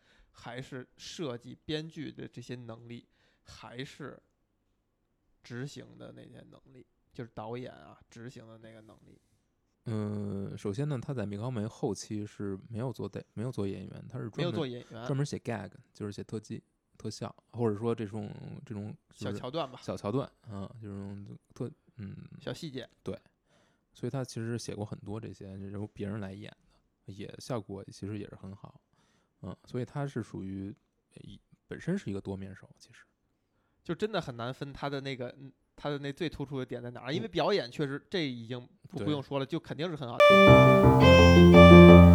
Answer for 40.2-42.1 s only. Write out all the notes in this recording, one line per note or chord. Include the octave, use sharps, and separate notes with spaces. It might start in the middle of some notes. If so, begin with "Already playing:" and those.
Already playing: D5
G3
C2
G3
C2
F2 C5
F2
F3
F2 D5
F3
F2